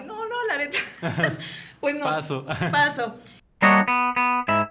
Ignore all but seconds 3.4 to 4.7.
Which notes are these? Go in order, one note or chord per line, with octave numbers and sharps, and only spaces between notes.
G3 A#3 D4 F#4 C#5 D#5
B3
B3
G#2 E4 E5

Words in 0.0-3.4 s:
no, no, la neta. pues no. Paso. Paso.